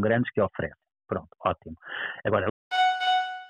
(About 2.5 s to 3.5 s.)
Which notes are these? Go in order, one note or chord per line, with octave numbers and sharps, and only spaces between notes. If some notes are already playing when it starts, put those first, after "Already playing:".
F#5
F#5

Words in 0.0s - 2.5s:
grandes, que oferecem. Pronto, ótimo. Agora,